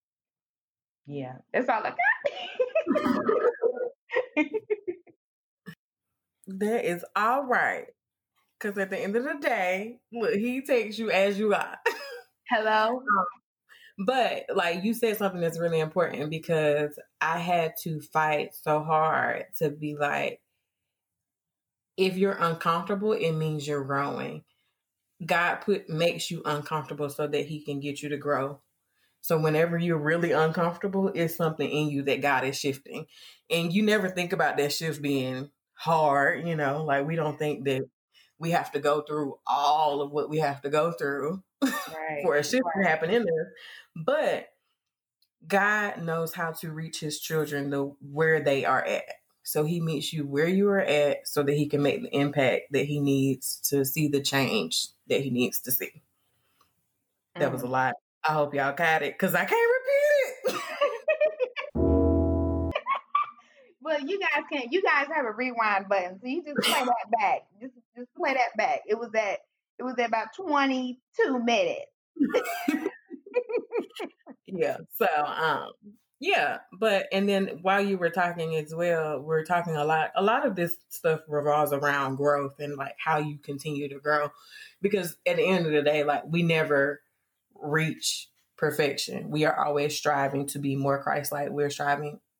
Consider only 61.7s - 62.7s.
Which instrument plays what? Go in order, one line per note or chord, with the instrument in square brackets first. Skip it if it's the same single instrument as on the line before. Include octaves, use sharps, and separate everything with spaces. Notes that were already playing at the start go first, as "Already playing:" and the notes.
[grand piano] E2 B2 A#3 C#4 E4